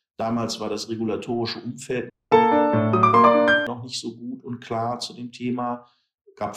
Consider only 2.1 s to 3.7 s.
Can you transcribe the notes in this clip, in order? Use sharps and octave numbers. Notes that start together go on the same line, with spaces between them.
A#3 A4 A5
D4
A2
F#3 D#6
D6
A#3 C6
D5 D6
D4
G6